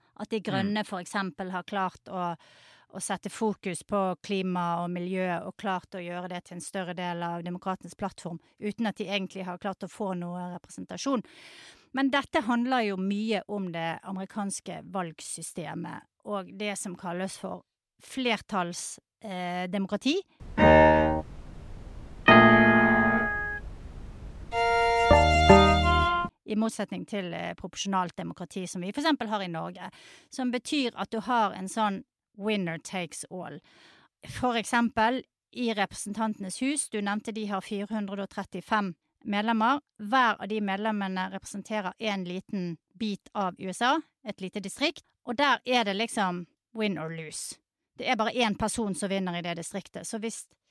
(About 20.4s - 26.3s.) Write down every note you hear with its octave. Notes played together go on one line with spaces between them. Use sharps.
D#2 D#4
A#1 A#2 A3 G#4 D#5
A#4 F5
D#2 D5 A5
G3 D#4 A5
F4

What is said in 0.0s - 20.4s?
At De Grønne mm. eksempel har klart å, å, sette fokus på klima og miljø, og klart å gjøre det til en større del av demokratenes plattform, uten at de egentlig har klart å få noe representasjon. Men dette handler jo mye om det amerikanske valgsystemet, og det som kalles for flertallsdemokrati. Eh,